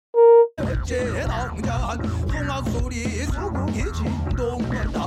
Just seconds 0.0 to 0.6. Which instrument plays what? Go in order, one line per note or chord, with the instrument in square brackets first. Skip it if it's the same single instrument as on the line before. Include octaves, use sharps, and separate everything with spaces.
[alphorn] A#4